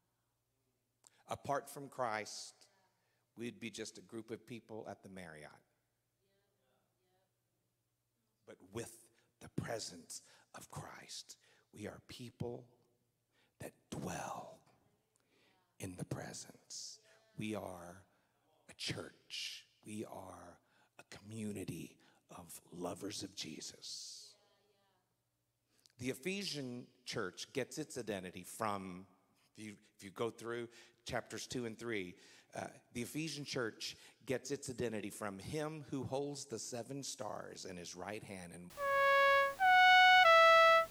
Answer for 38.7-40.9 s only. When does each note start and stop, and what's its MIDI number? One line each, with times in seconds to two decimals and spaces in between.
38.80 39.52 73
39.61 40.20 78
40.25 40.82 76